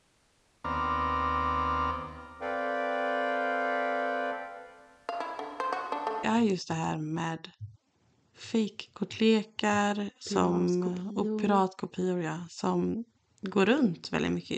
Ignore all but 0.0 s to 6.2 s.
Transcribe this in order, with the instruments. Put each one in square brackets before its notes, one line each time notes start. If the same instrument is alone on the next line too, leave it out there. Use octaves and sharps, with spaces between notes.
[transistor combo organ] D#2 B3 C4 D5 A#5 F6
[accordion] C4 A4 B4 D5 F5 G5
[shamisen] F5
E4
D3
C5
F#4
D4
A3